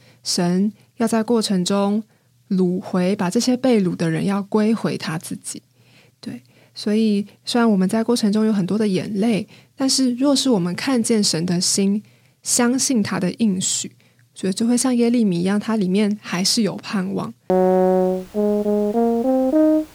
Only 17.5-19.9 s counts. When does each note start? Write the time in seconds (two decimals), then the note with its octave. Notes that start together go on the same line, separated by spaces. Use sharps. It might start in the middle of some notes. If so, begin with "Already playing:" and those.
Already playing: F#3
18.35 G#3
18.65 G#3
18.94 A#3
19.24 C4
19.52 D#4